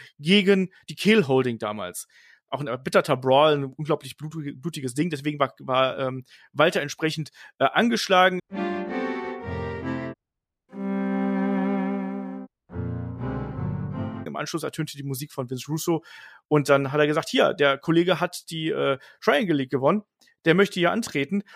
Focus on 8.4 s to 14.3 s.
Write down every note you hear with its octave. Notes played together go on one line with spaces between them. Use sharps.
F#3 G3 A3 D4 F4 G4
B3 C4 F#4 G4 A4
F2 A2 C3 G4 A#4
C3 A3 C4 E4 G4
G3 C4
F2 A#2
C2 B2 D3 G3 G#3 C4
G1 G2 A#2 D3 F#3
G#2 C3 F3 A3 C4